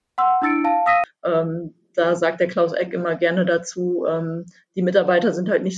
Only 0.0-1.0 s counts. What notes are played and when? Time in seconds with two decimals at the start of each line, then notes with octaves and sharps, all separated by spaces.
0.18 F#5 C6 E6
0.42 D4 E4 E6 A6 C#7 D7
0.64 F5 A5
0.86 F5 D#6 E6 A#6 B6 D#7